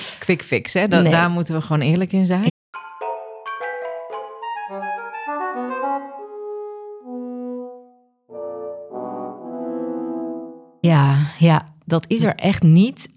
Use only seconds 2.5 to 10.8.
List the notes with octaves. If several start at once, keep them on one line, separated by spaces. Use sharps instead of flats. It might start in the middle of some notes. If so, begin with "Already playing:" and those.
A5 C6 F6
A4 C5 E5 F#5 A5 A#5
C#6 G6 D7
B4 F5 G5 G#5 G6 B6
E5 F5 B5
A4 C5 G#5 C6
A#5
G#5
G3
G#5
A#4
A5
D4
F#4
B3
C5
C#4
G#4
B3
F2 A#2 A4 D5
G2 B2 G#3 D#4 F#4
E3 F3 B3 C4 E4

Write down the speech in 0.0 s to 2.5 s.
quick fix, hè? Dat, Daar moeten we gewoon eerlijk in zijn.